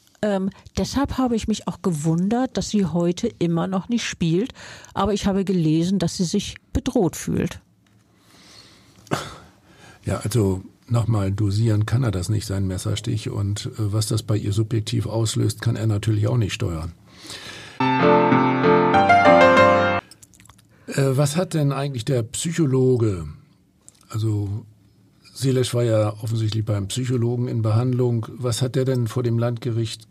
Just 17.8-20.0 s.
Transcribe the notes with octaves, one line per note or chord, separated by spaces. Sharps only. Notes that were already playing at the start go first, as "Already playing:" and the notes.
Already playing: C3 A5
F3 A3 D4
C3
F3 A3 D4
G2 G5
F5
F3 C4 D5
C5
G2 C5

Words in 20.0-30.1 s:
Äh, was hat denn eigentlich der Psychologe, also Selesch war ja offensichtlich beim Psychologen in Behandlung, was hat der denn vor dem Landgericht